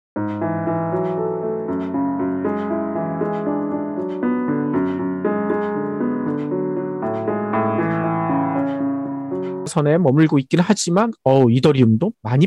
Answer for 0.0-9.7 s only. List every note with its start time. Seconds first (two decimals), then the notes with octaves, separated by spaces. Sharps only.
0.16 G#2
0.41 E3
0.67 E3
0.92 F#3
1.18 A4
1.43 A3
1.68 F#2
1.94 C#3
2.19 F#2
2.45 G#3
2.70 E4
2.95 E3
3.21 G#3
3.46 D4
3.72 D4
3.97 F#3
4.23 B3
4.48 D3
4.74 F#2
4.99 F#2
5.25 G#3
5.50 G#3
5.75 D3
6.00 B3
6.26 D3
6.51 F#3
6.76 F#3
7.02 A2
7.28 G#3
7.53 A2
7.78 E3
8.04 E3
8.29 C#3
8.55 C#4
8.80 C#3
9.05 C#3
9.31 F#3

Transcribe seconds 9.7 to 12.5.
선에 머물고 있긴 하지만 어 이더리움도 많이